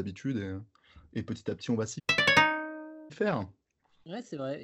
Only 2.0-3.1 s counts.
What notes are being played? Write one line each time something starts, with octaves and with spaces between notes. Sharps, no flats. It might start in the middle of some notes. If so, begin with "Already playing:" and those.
E5
D5
C#5
D#4